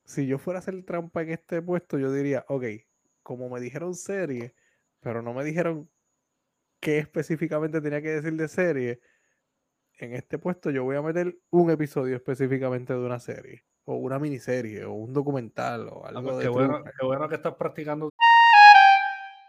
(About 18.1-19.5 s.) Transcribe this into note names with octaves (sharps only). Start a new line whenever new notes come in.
A#5
G#5
G5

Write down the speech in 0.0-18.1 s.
Si yo fuera a hacer trampa en este puesto, yo diría, ok, como me dijeron serie, pero no me dijeron qué específicamente tenía que decir de serie, en este puesto yo voy a meter un episodio específicamente de una serie o una miniserie o un documental o algo pues de qué, bueno, qué bueno que estás practicando